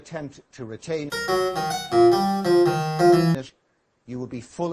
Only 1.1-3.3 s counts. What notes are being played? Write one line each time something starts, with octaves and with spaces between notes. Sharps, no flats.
A#4
F#3
D#3
F#5
A#2
G3
F3
D#3
F3
E3